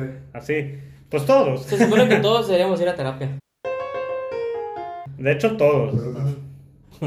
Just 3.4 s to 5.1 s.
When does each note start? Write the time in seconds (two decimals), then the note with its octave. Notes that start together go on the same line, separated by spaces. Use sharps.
3.65 C5
3.80 C#5
3.94 C5
4.09 C5
4.31 A#4
4.54 G#4
4.76 F4